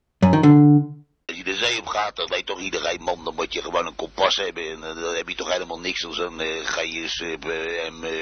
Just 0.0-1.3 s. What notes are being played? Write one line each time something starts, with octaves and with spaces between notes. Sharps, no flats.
F#2
D#3
D3